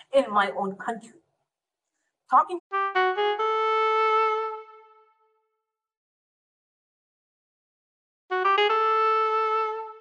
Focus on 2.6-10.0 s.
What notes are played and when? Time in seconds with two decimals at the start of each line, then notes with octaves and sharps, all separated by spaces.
2.73 G4
2.95 F#4
3.17 G#4
3.39 A4
8.31 F#4
8.44 G4
8.57 G#4
8.70 A4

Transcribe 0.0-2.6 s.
in my own country. talking